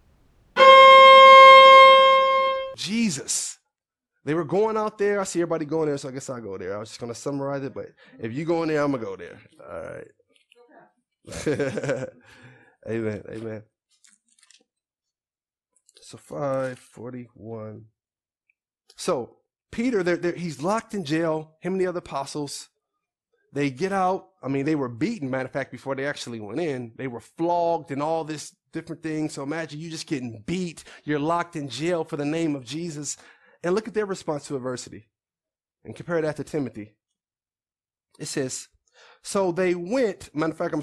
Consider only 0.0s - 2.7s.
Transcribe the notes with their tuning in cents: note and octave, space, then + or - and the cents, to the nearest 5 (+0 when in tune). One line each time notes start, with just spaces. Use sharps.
C5 +35